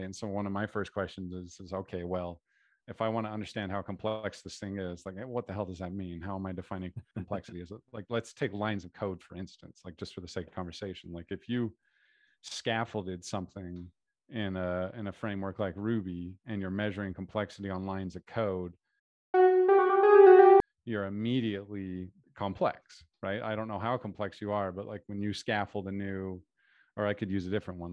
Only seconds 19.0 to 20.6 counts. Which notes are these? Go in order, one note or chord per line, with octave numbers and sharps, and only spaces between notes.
F#4
G4
F#4
G4
G#4
G4
F#4
G4